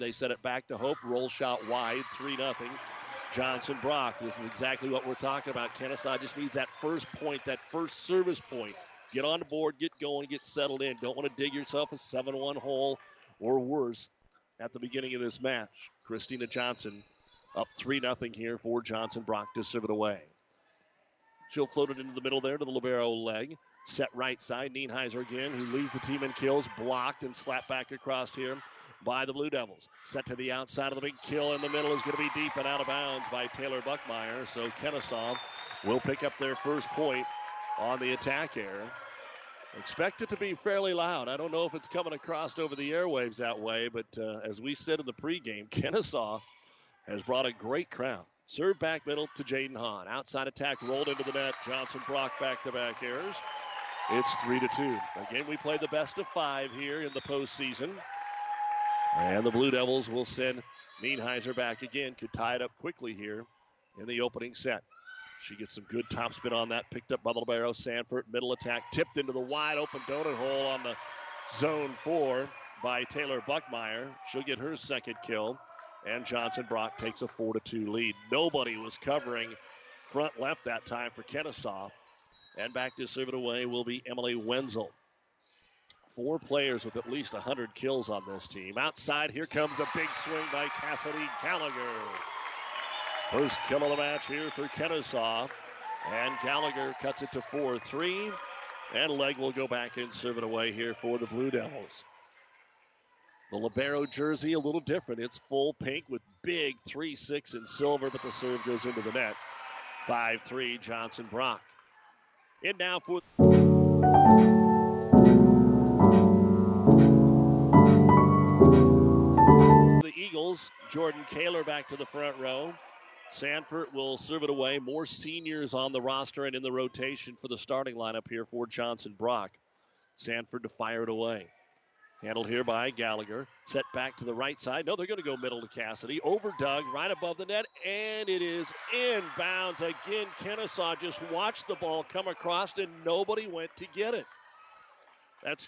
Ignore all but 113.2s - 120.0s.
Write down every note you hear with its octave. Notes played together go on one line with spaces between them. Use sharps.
F#2 D3 F#3 A3
F#5
G5
A2 F#3 A3 A5
C#2 B2 F#3 A3
G2 F#3 A3 B5
D2 C#3 E3
G2 D3 F#3 A3 B5
B5
C#6
E2 C#3 E3 G3
A5
D2 D3 G3 B5
B5
A5